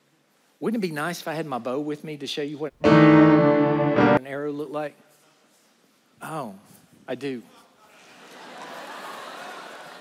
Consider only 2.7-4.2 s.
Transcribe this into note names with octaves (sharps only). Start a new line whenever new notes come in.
D#3 E3 A3 D4 D#4
D3 D4
B2 G3 A#3